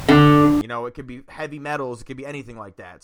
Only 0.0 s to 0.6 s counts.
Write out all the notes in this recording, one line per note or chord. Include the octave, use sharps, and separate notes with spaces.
D3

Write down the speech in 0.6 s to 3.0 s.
You know, it could be heavy metals. It could be anything like that.